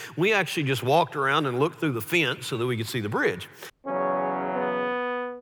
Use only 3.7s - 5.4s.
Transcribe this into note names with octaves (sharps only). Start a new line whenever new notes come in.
E2 C#3 F#3 C#4
B3